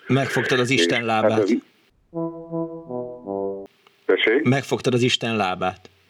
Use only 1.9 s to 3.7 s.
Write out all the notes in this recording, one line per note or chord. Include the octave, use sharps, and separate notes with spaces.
E3
E3
B2
G2